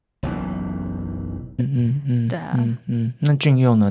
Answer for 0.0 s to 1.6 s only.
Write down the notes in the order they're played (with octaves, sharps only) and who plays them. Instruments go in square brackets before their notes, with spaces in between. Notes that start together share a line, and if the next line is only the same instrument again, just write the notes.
[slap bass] F#1 B1 E3